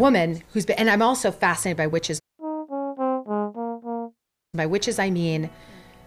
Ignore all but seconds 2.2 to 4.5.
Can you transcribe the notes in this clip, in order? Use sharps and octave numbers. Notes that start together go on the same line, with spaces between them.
D#4
C#4
C4
G#3
A#3
A#3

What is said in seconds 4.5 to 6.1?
By witches i mean